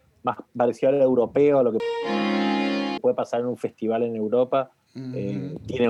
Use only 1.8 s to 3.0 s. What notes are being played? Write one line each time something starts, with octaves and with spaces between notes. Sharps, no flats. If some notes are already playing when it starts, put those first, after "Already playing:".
Already playing: A#4
D#3 G#3 C4 C#4 F4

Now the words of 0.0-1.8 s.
más parecido al europeo, a lo que